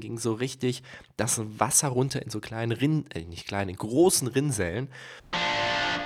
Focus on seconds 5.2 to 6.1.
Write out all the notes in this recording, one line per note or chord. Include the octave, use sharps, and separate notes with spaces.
F3 D4